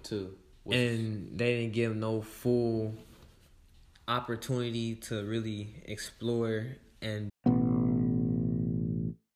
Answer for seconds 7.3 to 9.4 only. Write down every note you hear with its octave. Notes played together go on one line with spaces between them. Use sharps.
A1 B2 B3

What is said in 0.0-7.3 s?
too. And they didn't give no full opportunity to really explore and